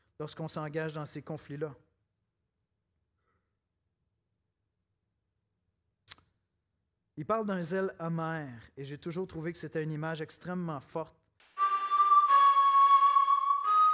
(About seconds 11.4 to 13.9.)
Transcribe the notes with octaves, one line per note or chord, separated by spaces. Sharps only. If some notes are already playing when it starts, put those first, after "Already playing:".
D6
C#6
D#6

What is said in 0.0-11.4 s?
lorsqu'on s'engage dans ces conflits-là. Il parle d'un zèle amer, et j'ai toujours trouvé que c'était une image extrêmement forte,